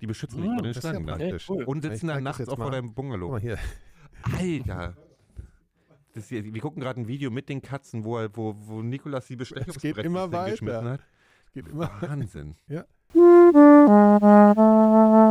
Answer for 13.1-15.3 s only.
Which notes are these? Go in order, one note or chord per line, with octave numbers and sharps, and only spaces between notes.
E4
F4
D4
G#3
G#3
A3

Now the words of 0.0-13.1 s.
Die beschützen dich vor den ist ja Schlangen dann. praktisch. cool. Und Ich sitzen dann nachts auch vor mal. deinem Guck Bungalow. mal hier. Alter! Das hier, wir gucken gerade ein Video mit den Katzen, wo, wo, wo Nikolas die weiter. geschmissen hat. Geht immer. Wahnsinn. Der